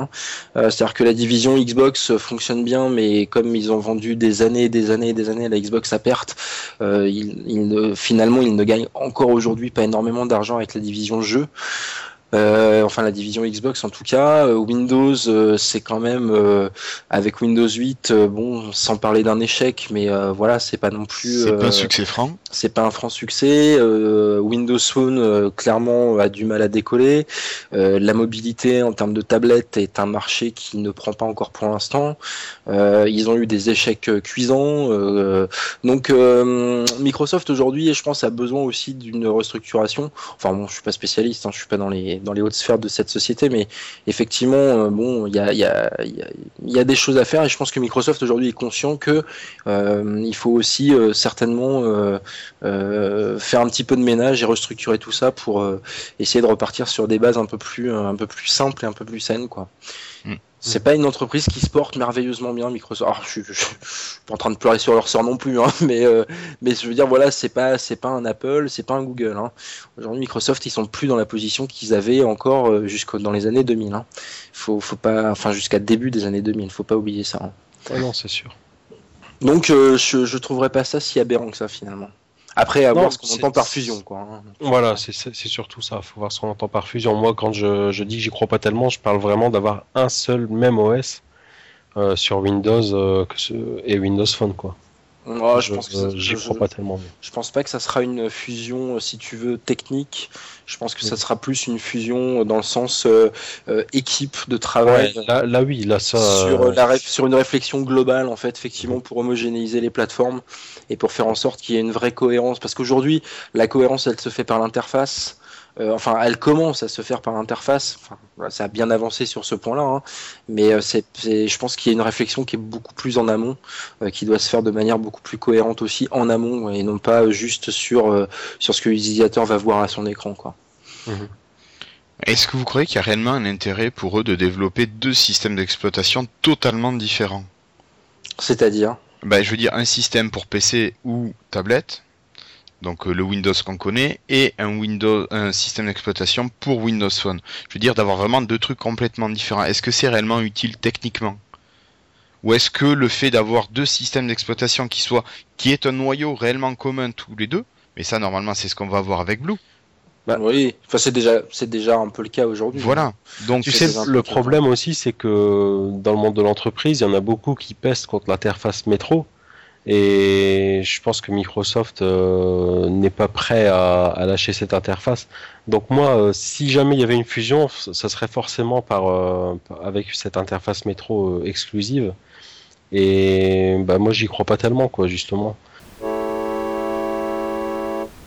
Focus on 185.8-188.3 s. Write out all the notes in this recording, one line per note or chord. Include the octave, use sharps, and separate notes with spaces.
A3 E4 G4 A4 C#5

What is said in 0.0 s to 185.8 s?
Hein. C'est-à-dire que la division Xbox fonctionne bien, mais comme ils ont vendu des années des années des années à la Xbox à perte, ils, ils finalement ils ne gagnent encore aujourd'hui pas énormément d'argent avec la division jeux. Euh, enfin la division Xbox en tout cas. Euh, Windows, euh, c'est quand même euh, avec Windows 8, euh, bon, sans parler d'un échec, mais euh, voilà, c'est pas non plus. C'est pas un succès franc. c'est pas un franc succès. Euh, Windows Phone euh, clairement a du mal à décoller. Euh, la mobilité en termes de tablettes est un marché qui ne prend pas encore pour l'instant. Euh, ils ont eu des échecs cuisants. euh, donc euh, Microsoft aujourd'hui, je pense, a besoin aussi d'une restructuration. Enfin bon, je suis pas spécialiste, hein, je suis pas dans les dans les hautes sphères de cette société, mais effectivement, euh, bon, il y a, y, a, y, a, des choses à faire et je pense que Microsoft aujourd'hui est conscient que euh, il faut aussi euh, certainement faire un petit peu de ménage et restructurer tout ça pour essayer de repartir sur des bases un peu plus un peu plus simples et un peu plus saines quoi. Mm. C'est pas une entreprise qui se porte merveilleusement bien Microsoft. Alors, je, suis- je, je suis pas en train de pleurer sur leur sort non plus, hein, mais euh, mais je veux dire voilà, c'est pas c'est pas un Apple, c'est pas un Google. Hein. Aujourd'hui, Microsoft ils sont plus dans la position qu'ils avaient encore euh, jusqu'au dans les années 2000. Hein. Faut faut pas enfin jusqu'à début des années 2000, faut pas oublier ça. hein. Ah non, c'est sûr. Donc euh, je je trouverais pas ça si aberrant que ça finalement. Après à Non, voir ce qu'on entend par fusion quoi. hein. Voilà, c'est surtout ça. Faut voir ce qu'on entend par fusion. Moi, quand je, je dis que j'y crois pas tellement, je parle vraiment d'avoir un seul même OS euh, sur Windows euh, que ce- et Windows Phone, quoi. Oh, je, pense que ça- j'y je- crois pas tellement. Je pense pas que ça sera une fusion, euh, si tu veux, technique. Je pense que ça sera plus une fusion euh, dans le sens euh, euh, équipe de travail. Ouais, là, là, oui, là, ça. Sur, euh, la sur une réflexion globale, en fait, effectivement, pour homogénéiser les plateformes et pour faire en sorte qu'il y ait une vraie cohérence. Parce qu'aujourd'hui, la cohérence, elle se fait par l'interface. Euh, enfin, elle commence à se faire par. Enfin, voilà, ça a bien avancé sur ce point-là, hein. mais euh, c'est, je pense qu'il y a une réflexion qui est beaucoup plus en amont, euh, qui doit se faire de manière beaucoup plus cohérente aussi en amont et non pas juste sur sur ce que l'utilisateur va voir à son écran, quoi. Est-ce que vous croyez qu'il y a réellement un intérêt pour eux de développer deux systèmes d'exploitation totalement différents? C'est-à-dire? bah, Je veux dire un système pour PC ou tablette, donc euh, le Windows qu'on connaît, et un Windows, un système d'exploitation pour Windows Phone. Je veux dire d'avoir vraiment deux trucs complètement différents. Est-ce que c'est réellement utile techniquement? Ou est-ce que le fait d'avoir deux systèmes d'exploitation qui soient, qui est un noyau réellement commun tous les deux, mais ça normalement c'est ce qu'on va avoir avec Blue. Bah, oui, enfin c'est déjà c'est déjà un peu le cas aujourd'hui. Voilà. Donc Tu sais, le problème aussi, c'est que dans le monde de l'entreprise, il y en a beaucoup qui pestent contre l'interface métro Et je pense que Microsoft euh, n'est pas prêt à, lâcher cette interface. Donc moi, euh, si jamais il y avait une fusion, ça serait forcément par euh, avec cette interface métro exclusive. Et bah moi, j'y crois pas tellement, quoi, justement.